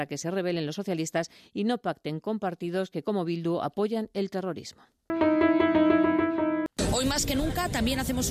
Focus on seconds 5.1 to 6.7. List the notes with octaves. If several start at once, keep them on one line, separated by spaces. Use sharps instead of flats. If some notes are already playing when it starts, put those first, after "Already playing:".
Already playing: E4
D#4
E4
E4
D#4
E4
E4
E4
D#4